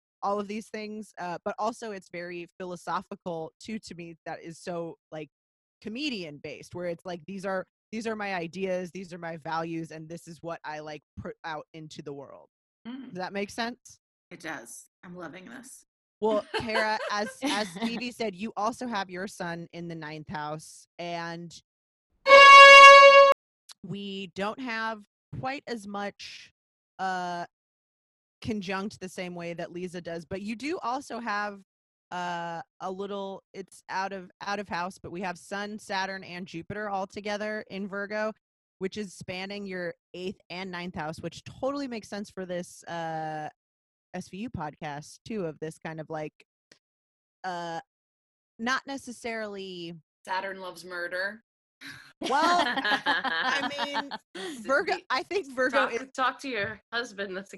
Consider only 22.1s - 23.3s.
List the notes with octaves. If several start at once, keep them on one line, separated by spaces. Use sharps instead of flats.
C#5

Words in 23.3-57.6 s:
we don't have quite as much uh conjunct the same way that lisa does but you do also have uh a little it's out of out of house but we have sun saturn and jupiter all together in virgo which is spanning your eighth and ninth house which totally makes sense for this uh svu podcast too of this kind of like uh not necessarily Saturn loves murder. Well i mean virgo i think virgo talk, is talk to your husband that's a